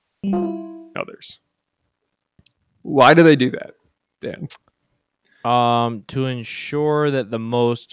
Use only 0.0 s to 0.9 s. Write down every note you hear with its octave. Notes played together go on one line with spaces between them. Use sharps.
G3
F4
E4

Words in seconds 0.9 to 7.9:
others. Why do they do that, Dan? Um, to ensure that the most